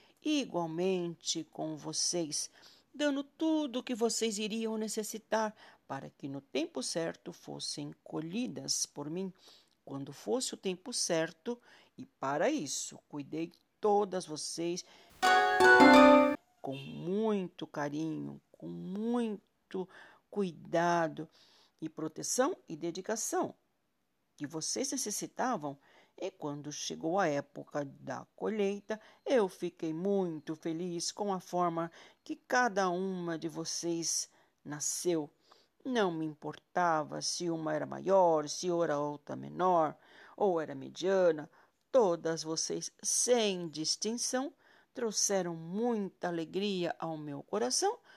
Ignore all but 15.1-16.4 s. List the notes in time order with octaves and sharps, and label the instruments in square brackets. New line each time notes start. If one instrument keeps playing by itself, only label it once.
[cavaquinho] F#4 G#4 C#5
[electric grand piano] F#4 [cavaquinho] B4 A5
[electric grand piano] C4 D4 [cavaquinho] F5
[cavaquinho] D5 D#6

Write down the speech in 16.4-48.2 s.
com muito carinho, com muito cuidado e proteção e dedicação que vocês necessitavam e quando chegou a época da colheita, eu fiquei muito feliz com a forma que cada uma de vocês nasceu. Não me importava se uma era maior, se outra outra menor, ou era mediana, todas vocês, sem distinção, trouxeram muita alegria ao meu coração